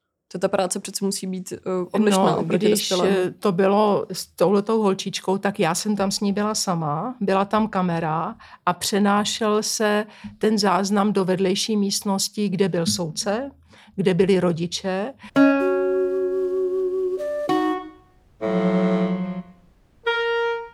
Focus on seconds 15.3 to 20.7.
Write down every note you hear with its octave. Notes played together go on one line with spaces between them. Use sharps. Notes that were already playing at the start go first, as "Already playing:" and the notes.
C#4 D#5
F#4
D5
D#4 F#4
A2 F3 F#3
A#4